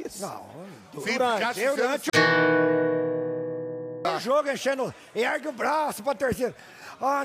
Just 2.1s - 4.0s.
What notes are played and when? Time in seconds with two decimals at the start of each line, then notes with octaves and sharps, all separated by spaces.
2.13 B2 D#3 E3 F#4